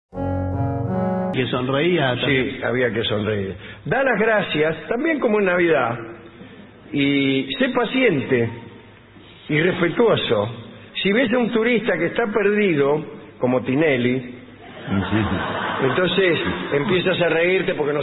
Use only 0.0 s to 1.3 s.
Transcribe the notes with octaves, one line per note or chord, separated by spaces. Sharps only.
F#1 C#4
A#2 C#3
F#3 G#3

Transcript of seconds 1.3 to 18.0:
que sonreía. también. Sí, había que sonreír. Da las gracias, también como en Navidad, y sé paciente y respetuoso. Si ves a un turista que está perdido, como Tinelli, entonces empiezas a reírte porque no